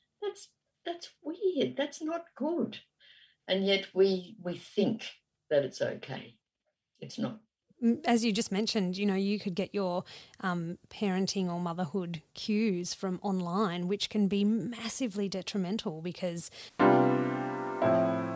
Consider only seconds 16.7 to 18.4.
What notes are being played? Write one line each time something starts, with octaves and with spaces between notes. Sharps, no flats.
C3 G3 B3 D4 F4
A2 F3 C4 E4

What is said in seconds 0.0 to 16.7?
that's that's weird. That's not good. And yet we we think that it's okay. It's not. as you just mentioned, you know, you could get your um, parenting or motherhood cues from online, which can be massively detrimental because,